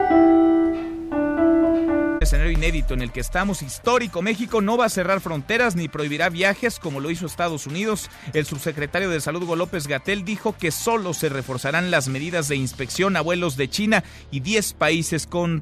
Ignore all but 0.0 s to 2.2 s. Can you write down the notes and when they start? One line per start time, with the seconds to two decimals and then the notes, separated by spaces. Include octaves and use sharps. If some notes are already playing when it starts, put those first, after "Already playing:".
Already playing: G4 F#5
0.10 E4
1.12 D4
1.37 E4
1.63 E4
1.88 D4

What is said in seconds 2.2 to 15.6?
escenario inédito en el que estamos histórico. México no va a cerrar fronteras ni prohibirá viajes como lo hizo Estados Unidos. El subsecretario de Salud Hugo López Gatel dijo que solo se reforzarán las medidas de inspección a vuelos de China y 10 países con